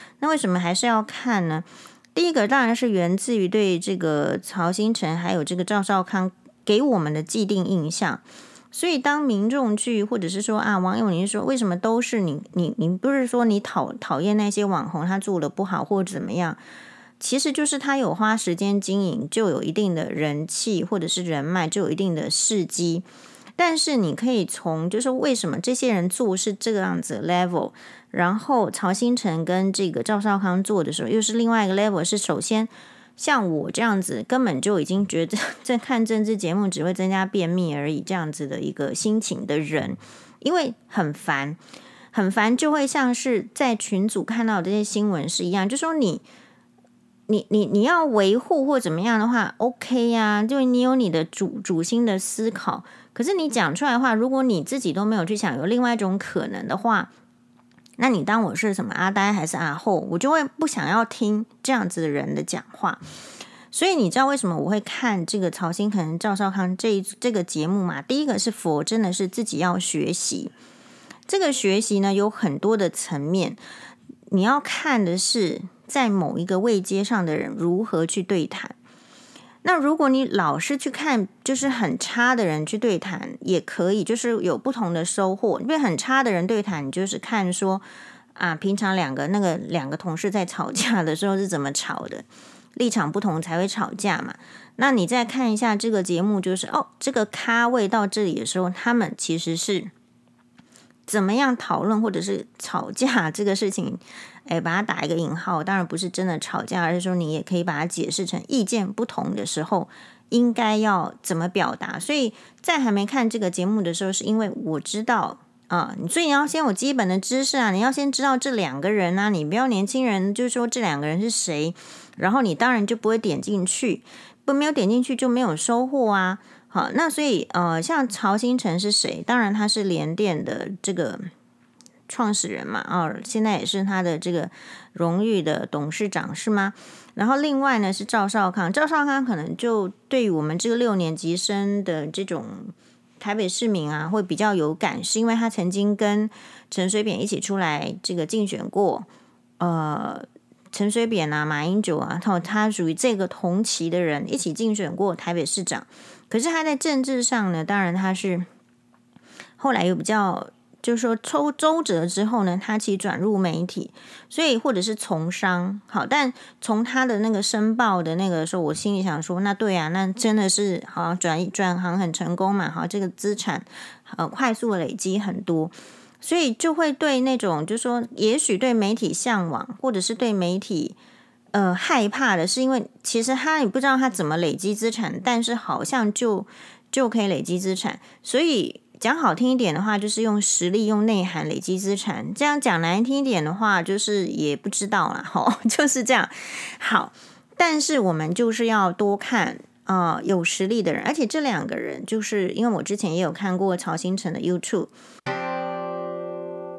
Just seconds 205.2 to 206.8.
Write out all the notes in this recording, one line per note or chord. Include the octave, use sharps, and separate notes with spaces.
F3 C4 D4 G4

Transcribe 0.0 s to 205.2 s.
那为什么还是要看呢？第一个当然是源自于对这个曹兴诚还有这个赵少康给我们的既定印象。所以，当民众去，或者是说啊，网友，你说为什么都是你？你你不是说你讨讨厌那些网红他做的不好或者怎么样？其实就是他有花时间经营，就有一定的人气或者是人脉，就有一定的事迹。但是你可以从就是为什么这些人做是这个样子 level，然后曹新成跟这个赵少康做的时候又是另外一个 level。是首先像我这样子根本就已经觉得 在看政治节目只会增加便秘而已这样子的一个心情的人，因为很烦，很烦就会像是在群组看到这些新闻是一样，就说你。你你你要维护或怎么样的话，OK 呀，就你有你的主主心的思考。可是你讲出来的话，如果你自己都没有去想有另外一种可能的话，那你当我是什么阿呆还是阿后，我就会不想要听这样子的人的讲话。所以你知道为什么我会看这个曹兴诚、赵少康这一这个节目吗？第一个是佛真的是自己要学习，这个学习呢有很多的层面，你要看的是。在某一个位阶上的人如何去对谈？那如果你老是去看，就是很差的人去对谈也可以，就是有不同的收获。因为很差的人对谈，你就是看说啊，平常两个那个两个同事在吵架的时候是怎么吵的，立场不同才会吵架嘛。那你再看一下这个节目，就是哦，这个咖位到这里的时候，他们其实是。怎么样讨论或者是吵架这个事情，诶，把它打一个引号，当然不是真的吵架，而是说你也可以把它解释成意见不同的时候应该要怎么表达。所以在还没看这个节目的时候，是因为我知道啊，所以你要先有基本的知识啊，你要先知道这两个人啊，你不要年轻人就说这两个人是谁，然后你当然就不会点进去，不没有点进去就没有收获啊。好，那所以呃，像曹兴诚是谁？当然他是联电的这个创始人嘛，哦，现在也是他的这个荣誉的董事长，是吗？然后另外呢是赵少康，赵少康可能就对于我们这个六年级生的这种台北市民啊，会比较有感，是因为他曾经跟陈水扁一起出来这个竞选过，呃。陈水扁啊，马英九啊，他他属于这个同期的人，一起竞选过台北市长。可是他在政治上呢，当然他是后来又比较，就是说抽周折之后呢，他其实转入媒体，所以或者是从商。好，但从他的那个申报的那个时候，我心里想说，那对啊，那真的是好像转转行很成功嘛，好，这个资产呃快速的累积很多。所以就会对那种，就是说，也许对媒体向往，或者是对媒体呃害怕的，是因为其实他也不知道他怎么累积资产，但是好像就就可以累积资产。所以讲好听一点的话，就是用实力、用内涵累积资产；这样讲难听一点的话，就是也不知道啦。吼， 就是这样。好，但是我们就是要多看啊、有实力的人，而且这两个人，就是因为我之前也有看过曹兴诚的 YouTube。